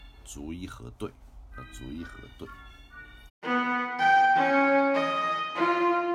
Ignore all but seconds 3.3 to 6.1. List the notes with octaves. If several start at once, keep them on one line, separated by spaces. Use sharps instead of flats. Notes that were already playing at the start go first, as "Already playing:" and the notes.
B3
G5
C#4
D#5
F4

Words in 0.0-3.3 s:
逐一核对，要逐一核对，